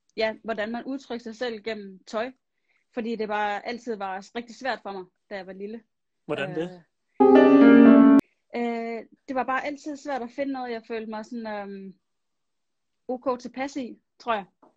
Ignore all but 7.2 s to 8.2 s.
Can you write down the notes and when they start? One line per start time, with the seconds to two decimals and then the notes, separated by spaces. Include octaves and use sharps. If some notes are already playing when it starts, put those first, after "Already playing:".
Already playing: C4 G4 G#4
7.35 D4
7.47 C#4
7.61 A#3
7.85 A3